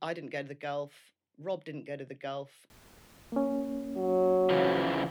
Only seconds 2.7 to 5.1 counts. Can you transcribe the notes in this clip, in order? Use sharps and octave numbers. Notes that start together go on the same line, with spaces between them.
A#3 C#4
F#3
C#3 E3 F3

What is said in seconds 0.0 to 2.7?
I didn't go to the golf. Rob didn't go to the golf.